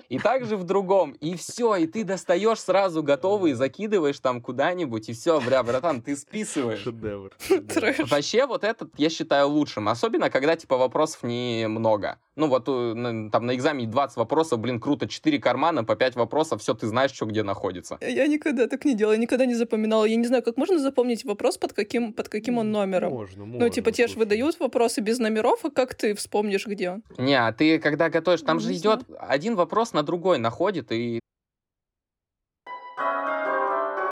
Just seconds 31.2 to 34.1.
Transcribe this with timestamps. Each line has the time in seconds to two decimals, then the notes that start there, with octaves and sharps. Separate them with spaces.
32.67 B5
32.97 B3 C#4 D#5 E5
33.26 D#4 F5
33.45 G3 C5 C#6
33.67 D4 E5
33.97 F#4 G#4 C#5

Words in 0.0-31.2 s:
И также в другом. И все, и ты достаешь сразу готовый, закидываешь там куда-нибудь, и все, бля, братан, ты списываешь. Шедевр. Вообще вот этот я считаю лучшим, особенно когда типа вопросов немного. Ну вот э, там на экзамене 20 вопросов, блин, круто, 4 кармана, по 5 вопросов, все, ты знаешь, что где находится. Я никогда так не делала, я никогда не запоминала. Я не знаю, как можно запомнить вопрос, под каким, под каким он номером. Можно, можно. Ну, типа, тебе же выдают вопросы без номеров, а как ты вспомнишь, где он? Не, а ты когда готовишь, там Не же идет один вопрос на другой находит, и